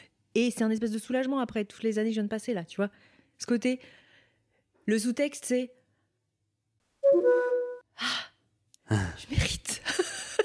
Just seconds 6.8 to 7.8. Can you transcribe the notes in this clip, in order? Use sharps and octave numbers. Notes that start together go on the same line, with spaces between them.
C#5
F4
B4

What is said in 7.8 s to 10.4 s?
Ah, je mérite.